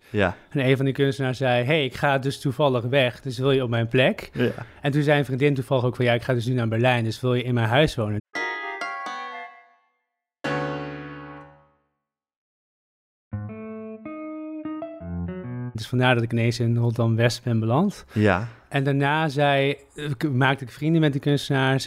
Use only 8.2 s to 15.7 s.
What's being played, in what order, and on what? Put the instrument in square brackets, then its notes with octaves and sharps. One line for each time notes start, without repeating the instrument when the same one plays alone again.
[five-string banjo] D#4 F4 [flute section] F#4 A#4 [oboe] G#4 [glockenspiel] B6
[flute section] G4 F5 A#5
[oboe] C#5 [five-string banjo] F5 [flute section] G5
[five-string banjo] B3
[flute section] F5 A5
[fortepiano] D2 A3 B3 C#4 C#5
[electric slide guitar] G#2
A3
D#4
D#4
E5
F2
F#3
B2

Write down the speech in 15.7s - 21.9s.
Dus vandaar dat ik ineens in Rotterdam-West ben beland. Ja. En daarna zei, maakte ik vrienden met die kunstenaars.